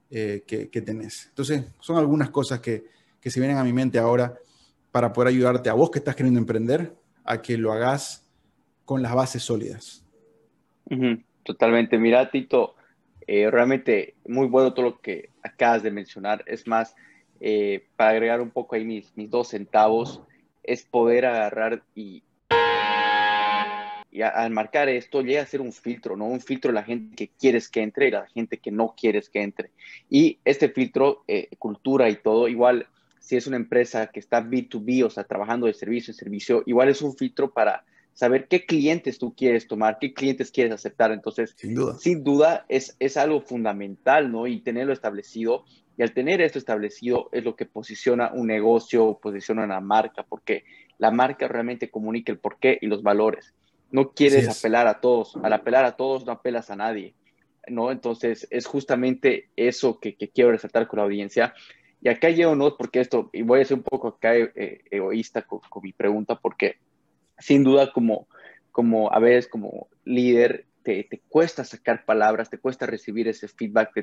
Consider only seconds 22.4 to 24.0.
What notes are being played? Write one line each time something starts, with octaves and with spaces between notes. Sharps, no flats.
G#4 A#4 C5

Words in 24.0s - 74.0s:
al marcar esto llega a ser un filtro, ¿no? Un filtro de la gente que quieres que entre y la gente que no quieres que entre. Y este filtro, eh, cultura y todo, igual si es una empresa que está B2B, o sea, trabajando de servicio en servicio, igual es un filtro para saber qué clientes tú quieres tomar, qué clientes quieres aceptar. Entonces, sin duda, sin duda es, es algo fundamental, ¿no? Y tenerlo establecido. Y al tener esto establecido es lo que posiciona un negocio, posiciona una marca, porque la marca realmente comunica el porqué y los valores. No quieres apelar a todos. Al apelar a todos no apelas a nadie, ¿no? Entonces, es justamente eso que, quiero resaltar con la audiencia. Y acá llego, ¿no? Porque esto, y voy a ser un poco acá eh, egoísta con, con mi pregunta, porque sin duda como, como a veces como líder te, te, cuesta sacar palabras, te cuesta recibir ese feedback